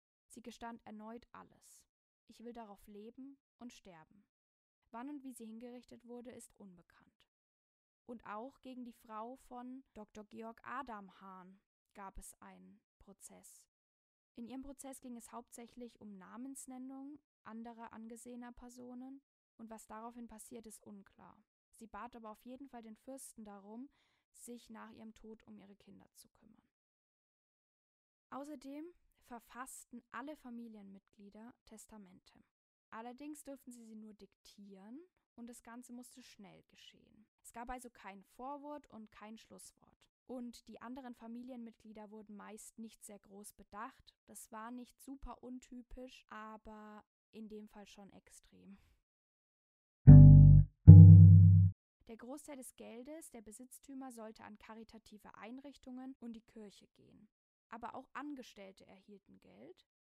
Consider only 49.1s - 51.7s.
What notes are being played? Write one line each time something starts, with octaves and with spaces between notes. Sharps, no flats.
G1 D3 B3 C#4
G2 D#3 E3